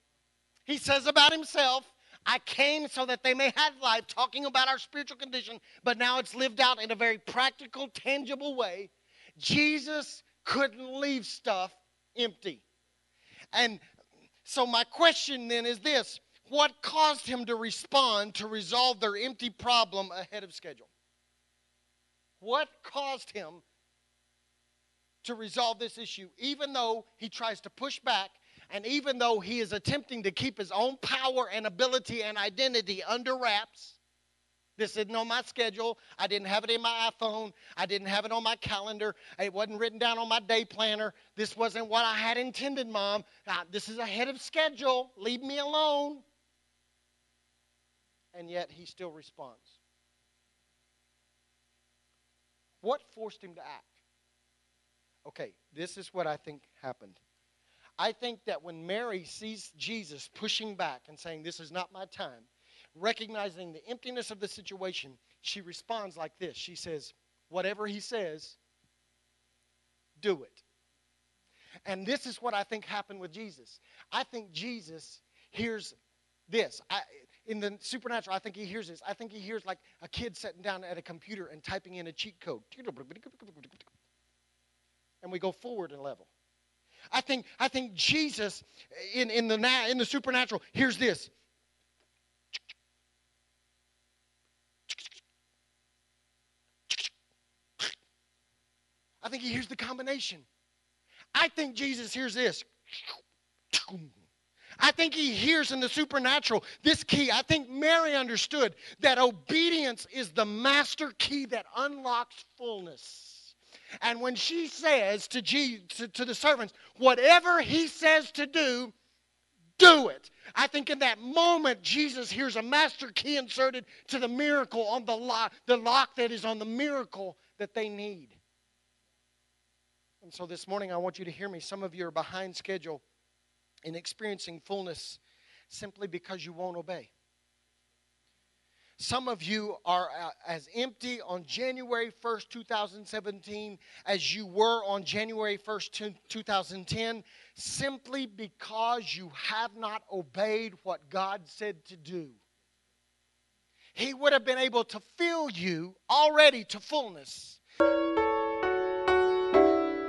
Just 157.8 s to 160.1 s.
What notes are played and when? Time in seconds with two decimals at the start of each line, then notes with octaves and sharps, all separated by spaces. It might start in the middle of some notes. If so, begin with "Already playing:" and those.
Already playing: E4 B4 C#5 D5
158.17 A4
158.63 F#4
159.08 F#4
159.53 D4 E4 G4 B4 D5 F#5